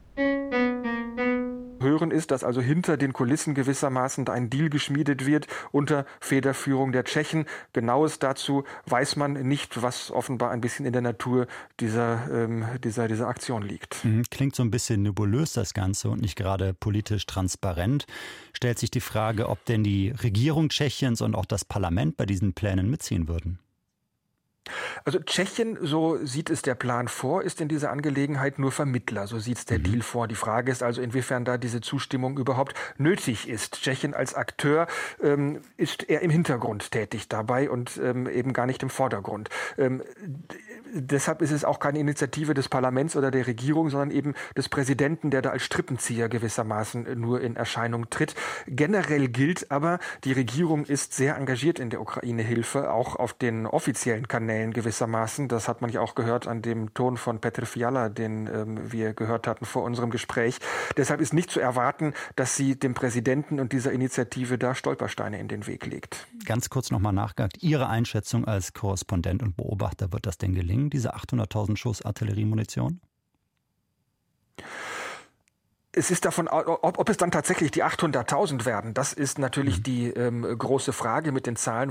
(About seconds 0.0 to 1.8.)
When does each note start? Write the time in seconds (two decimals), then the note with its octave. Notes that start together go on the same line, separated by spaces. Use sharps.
0.17 C#4
0.51 B3
0.84 A#3
1.17 B3